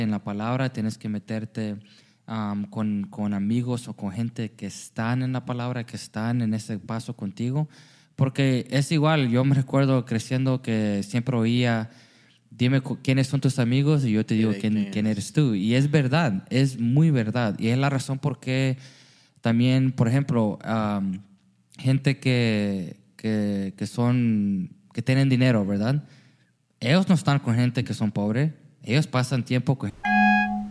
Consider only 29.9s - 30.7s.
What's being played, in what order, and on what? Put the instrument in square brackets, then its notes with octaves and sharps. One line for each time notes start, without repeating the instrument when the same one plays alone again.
[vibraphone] G#3 F#5 [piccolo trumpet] G#5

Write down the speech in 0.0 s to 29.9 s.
en la palabra, tienes que meterte um, con, con amigos o con gente que están en la palabra, que están en ese paso contigo. Porque es igual, yo me recuerdo creciendo que siempre oía, dime quiénes son tus amigos y yo te digo quién, quién eres tú. Y es verdad, es muy verdad. Y es la razón por qué también, por ejemplo, um, gente que, que, que son, que tienen dinero, ¿verdad? Ellos no están con gente que son pobres, ellos pasan tiempo con